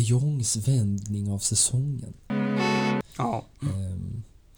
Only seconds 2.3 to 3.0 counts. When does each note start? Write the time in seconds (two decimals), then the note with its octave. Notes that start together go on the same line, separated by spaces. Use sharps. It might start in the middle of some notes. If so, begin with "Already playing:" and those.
Already playing: C#3 G#3 B3
2.57 F#4 A4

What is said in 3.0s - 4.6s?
Ja, Ehm,